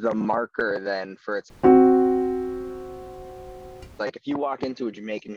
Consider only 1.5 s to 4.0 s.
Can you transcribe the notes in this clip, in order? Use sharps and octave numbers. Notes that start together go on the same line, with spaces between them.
C4 F#4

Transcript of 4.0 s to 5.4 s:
like if you walk into a Jamaican